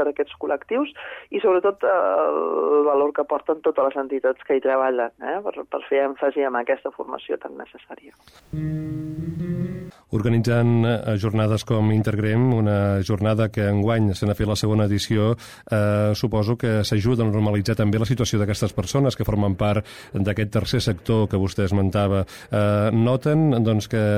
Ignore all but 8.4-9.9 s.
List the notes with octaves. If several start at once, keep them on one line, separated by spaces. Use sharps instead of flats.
F2 D#3
C3
F2 E3
F3
C3
F#3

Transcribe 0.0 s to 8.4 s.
per aquests col·lectius i sobretot el valor que porten totes les entitats que hi treballen, eh? per, per fer èmfasi en aquesta formació tan necessària.